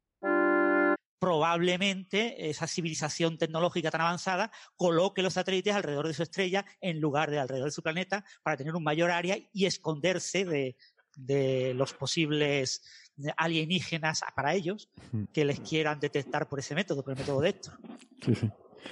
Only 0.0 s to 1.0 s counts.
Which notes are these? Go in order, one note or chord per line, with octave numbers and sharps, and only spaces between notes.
G3 D4 F4